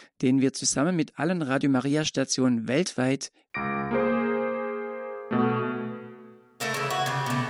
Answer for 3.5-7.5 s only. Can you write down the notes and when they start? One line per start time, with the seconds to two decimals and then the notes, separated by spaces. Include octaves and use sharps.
3.54 C#2 D6 A#6 D7
3.91 A#3 G#4 C5
5.31 B2 A3
6.60 A3 E4 A#4 F5
6.74 C#3 E3
6.90 F#4
7.06 C#3 G4
7.26 B2 A3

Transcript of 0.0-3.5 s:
den wir zusammen mit allen Radio Maria Stationen weltweit